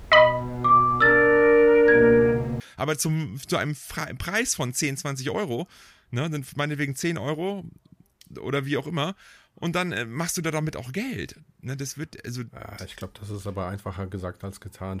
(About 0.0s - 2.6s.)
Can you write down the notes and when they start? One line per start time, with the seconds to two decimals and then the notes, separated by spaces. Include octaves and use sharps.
0.12 B2 D#5 B5
0.64 D6
1.01 D4 A#4 E6 A6
1.88 C#2 B2 A#3 G#6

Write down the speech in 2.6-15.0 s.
aber zum zu einem Fre Preis von 10, 20 Euro, ne, dann meinetwegen 10 Euro oder wie auch immer und dann äh, machst du da damit auch Geld. Ne, das wird also. Ja, ich glaube, das ist aber einfacher gesagt als getan.